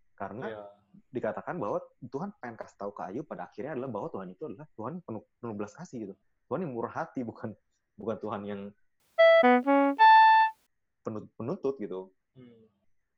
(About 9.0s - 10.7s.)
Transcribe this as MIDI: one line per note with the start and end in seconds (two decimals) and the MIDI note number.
9.19 9.38 76
9.43 9.57 59
9.66 9.90 61
10.00 10.44 81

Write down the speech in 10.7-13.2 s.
penuntut, penuntut gitu. Hmm.